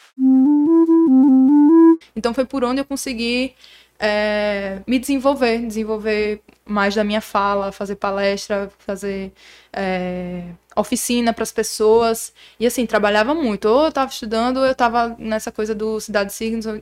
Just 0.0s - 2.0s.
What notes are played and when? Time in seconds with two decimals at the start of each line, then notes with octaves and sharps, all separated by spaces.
0.19 C4
0.46 D4
0.67 E4
0.87 E4
1.08 C4
1.23 D4
1.28 C4
1.49 D4
1.69 E4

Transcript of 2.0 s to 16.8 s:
Então foi por onde eu consegui é, me desenvolver, desenvolver mais da minha fala, fazer palestra, fazer é, oficina para as pessoas. E assim, trabalhava muito. Ou eu estava estudando, ou eu estava nessa coisa do Cidade Signos,